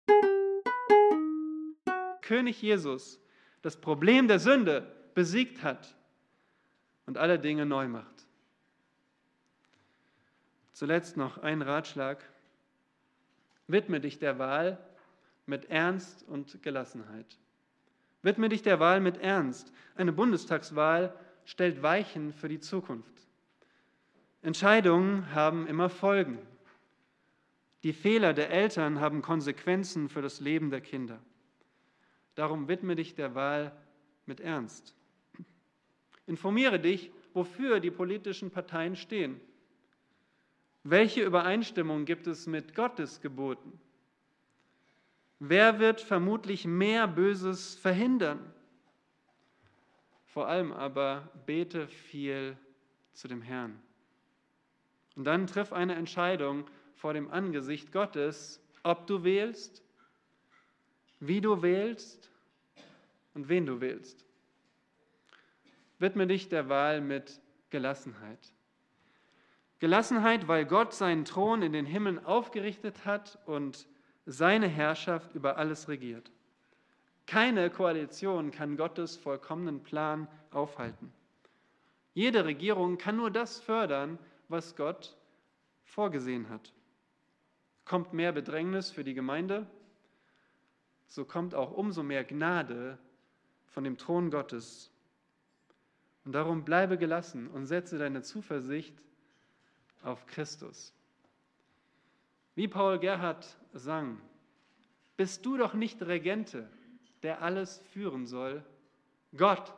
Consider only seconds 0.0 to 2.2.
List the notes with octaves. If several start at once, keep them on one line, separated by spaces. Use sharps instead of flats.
G#4
G4
B4
G#4
D#4
F#4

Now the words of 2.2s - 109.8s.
König Jesus das Problem der Sünde besiegt hat und alle Dinge neu macht. Zuletzt noch ein Ratschlag. Widme dich der Wahl mit Ernst und Gelassenheit. Widme dich der Wahl mit Ernst. Eine Bundestagswahl stellt Weichen für die Zukunft. Entscheidungen haben immer Folgen. Die Fehler der Eltern haben Konsequenzen für das Leben der Kinder. Darum widme dich der Wahl mit Ernst. Informiere dich, wofür die politischen Parteien stehen. Welche Übereinstimmung gibt es mit Gottes Geboten? Wer wird vermutlich mehr Böses verhindern? Vor allem aber bete viel zu dem Herrn. Und dann triff eine Entscheidung vor dem Angesicht Gottes, ob du wählst, wie du wählst und wen du wählst. Widme dich der Wahl mit Gelassenheit. Gelassenheit, weil Gott seinen Thron in den Himmeln aufgerichtet hat und seine Herrschaft über alles regiert. Keine Koalition kann Gottes vollkommenen Plan aufhalten. Jede Regierung kann nur das fördern, was Gott vorgesehen hat. Kommt mehr Bedrängnis für die Gemeinde, so kommt auch umso mehr Gnade von dem Thron Gottes Und darum bleibe gelassen und setze deine Zuversicht auf Christus. Wie Paul Gerhard sang, bist du doch nicht Regente, der alles führen soll. Gott